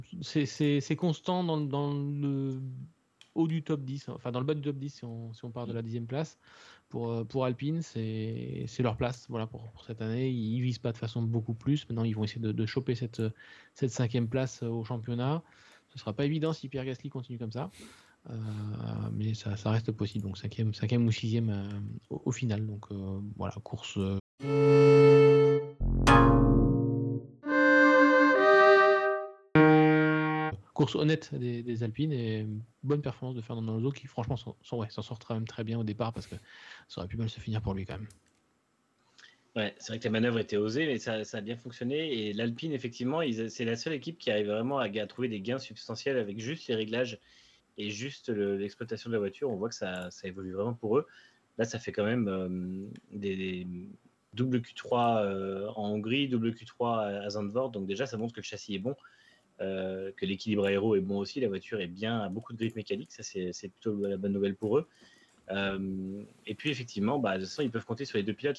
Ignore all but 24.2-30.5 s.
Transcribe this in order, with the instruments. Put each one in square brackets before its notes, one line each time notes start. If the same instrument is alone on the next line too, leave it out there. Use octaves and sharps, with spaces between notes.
[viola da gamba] C#3 A4
[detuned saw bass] F1
[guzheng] A#2 C#3 G#5
[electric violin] D4 C5
G4 D#5
[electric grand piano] D#3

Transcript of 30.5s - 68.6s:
course honnête des, Alpines et bonne performance de Fernando Alonso qui franchement s'en sort quand même très bien au départ parce que ça aurait pu mal se finir pour lui quand même. Ouais, c'est vrai que la manœuvre était osée, mais ça, a bien fonctionné. Et l'Alpine, effectivement, c'est la seule équipe qui arrive vraiment à, trouver des gains substantiels avec juste les réglages et juste l'exploitation de la voiture. On voit que ça, évolue vraiment pour eux. Là, ça fait quand même des, double Q3 euh, en Hongrie, double Q3 à Zandvoort. Donc déjà, ça montre que le châssis est bon, euh, que l'équilibre aéro est bon aussi. La voiture est bien, a beaucoup de grippe mécanique. Ça, c'est plutôt la bonne nouvelle pour eux. et puis effectivement, bah, de toute façon, ils peuvent compter sur les deux pilotes.